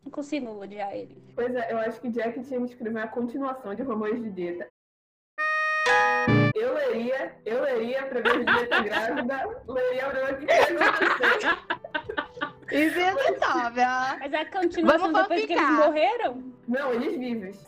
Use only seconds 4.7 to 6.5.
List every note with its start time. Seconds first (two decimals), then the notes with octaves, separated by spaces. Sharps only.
5.39 D#5
5.86 B3 G#5
6.27 A#2 D3 G#3 D5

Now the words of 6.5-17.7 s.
Eu leria, eu leria pra ver Julieta grávida, leria pra ver o que ia acontecer. É ó. Mas a continuação Vamos depois que eles morreram, Não, eles vivos.